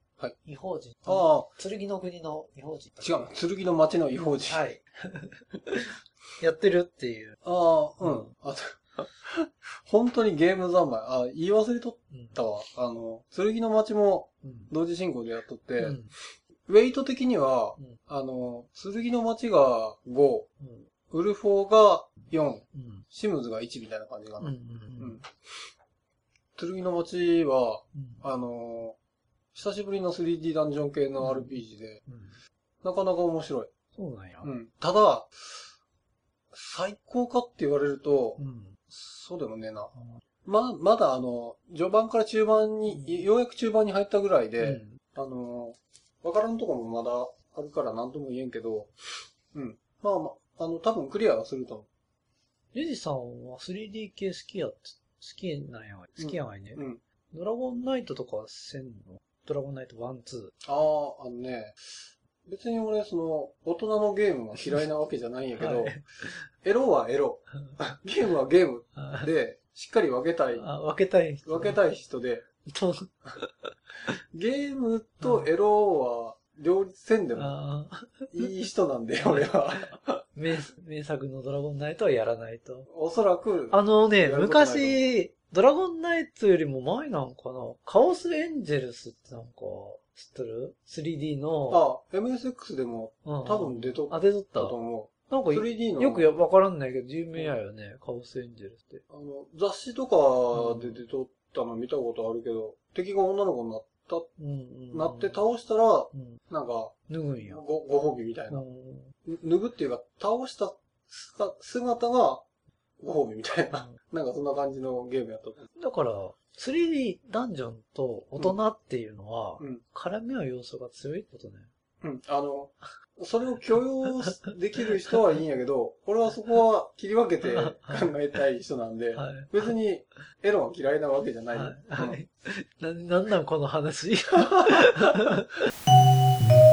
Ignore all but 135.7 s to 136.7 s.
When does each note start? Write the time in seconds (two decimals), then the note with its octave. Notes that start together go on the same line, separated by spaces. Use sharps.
135.87 C3 F#5
136.40 A2
136.50 B2 D#5